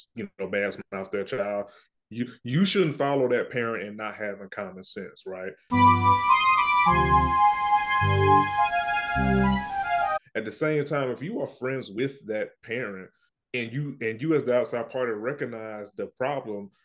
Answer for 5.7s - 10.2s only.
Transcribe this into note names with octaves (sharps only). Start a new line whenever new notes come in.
G2 F3 B3 B5 D6
C6 D#6
B5 D6
D2 C3 F3 G#5 C6
G#5 C6
G#5 C6
G2 D3 G3
F5 G#5
F5 G#5
F5 G#5
C2 C3 G3
B5
G#5
G5
F5 G#5
D#5 G5